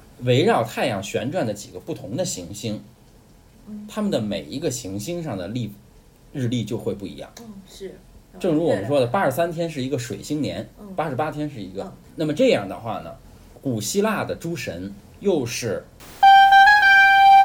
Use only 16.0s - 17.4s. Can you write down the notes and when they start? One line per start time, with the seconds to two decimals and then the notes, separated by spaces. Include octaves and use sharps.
16.23 G5
16.52 G5
16.66 G#5
16.82 G5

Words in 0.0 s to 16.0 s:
围绕太阳旋转的几个不同的行星，嗯它们的每一个行星上的历日历就会不一样。嗯，是。正如我们说的，八十三天是一个水星年，嗯八十八天是一个嗯。那么这样的话呢，古希腊的诸神又是